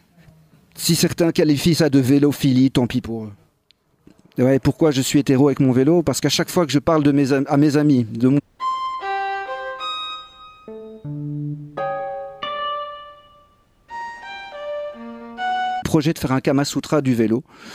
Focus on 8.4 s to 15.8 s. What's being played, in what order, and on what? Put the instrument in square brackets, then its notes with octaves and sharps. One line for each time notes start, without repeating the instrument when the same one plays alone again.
[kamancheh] C6
G4
C5
D#6
[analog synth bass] A3
D3
[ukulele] G#4 C#5 G5
[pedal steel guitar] D5
[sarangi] A#5
G5
D5
A#3
F#5